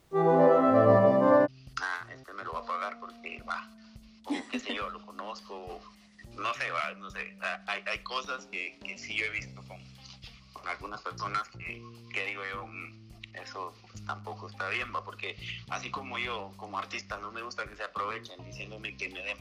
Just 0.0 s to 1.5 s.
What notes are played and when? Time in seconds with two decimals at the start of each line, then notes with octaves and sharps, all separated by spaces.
0.13 E3 G4
0.26 B4
0.31 C4
0.38 D5
0.49 C4 E5
0.61 E5
0.67 A2
0.73 D5
0.85 G3 D5
1.03 C3 D5
1.21 D4 C5
1.30 D5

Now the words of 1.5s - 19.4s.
ah, este me lo va a pagar porque va, o qué sé yo, lo conozco, no sé, va, no sé, ah, hay, hay cosas que, que sí yo he visto con, con algunas personas que, que digo yo, mm, eso pues, tampoco está bien, va, porque así como yo como artista no me gusta que se aprovechen diciéndome que me den